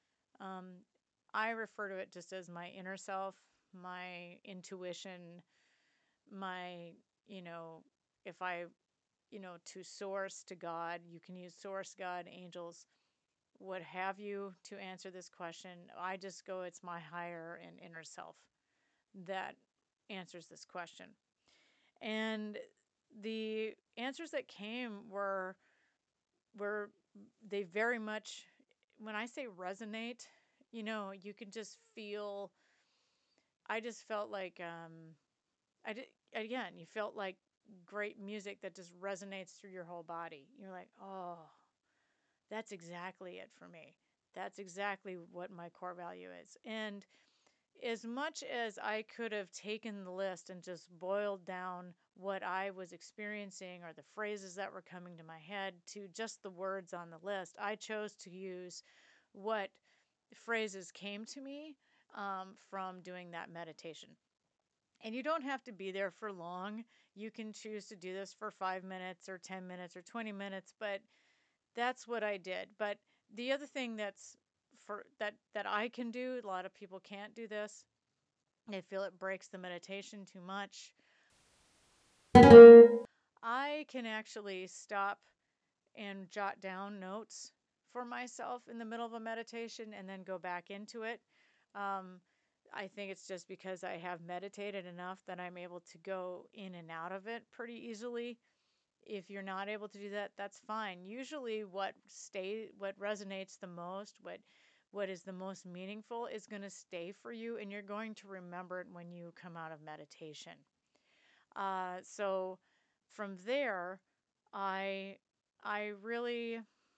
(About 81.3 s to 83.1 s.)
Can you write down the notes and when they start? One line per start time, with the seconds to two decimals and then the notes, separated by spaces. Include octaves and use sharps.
82.35 B3
82.43 C#4
82.50 A#3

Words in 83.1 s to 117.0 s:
I can actually stop and jot down notes for myself in the middle of a meditation and then go back into it. Um, I think it's just because I have meditated enough that I'm able to go in and out of it pretty easily. If you're not able to do that, that's fine. Usually what stay what resonates the most, what what is the most meaningful is going to stay for you and you're going to remember it when you come out of meditation. Uh, so from there, I I really